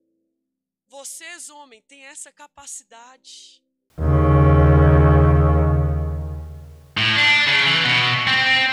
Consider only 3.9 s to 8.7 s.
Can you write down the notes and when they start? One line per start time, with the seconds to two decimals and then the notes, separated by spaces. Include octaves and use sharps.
4.01 D#2 C#3
6.97 A2
7.16 D4
7.47 C#3
7.66 E3
7.84 B2
8.27 C4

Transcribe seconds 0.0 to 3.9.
Vocês, homem, têm essa capacidade.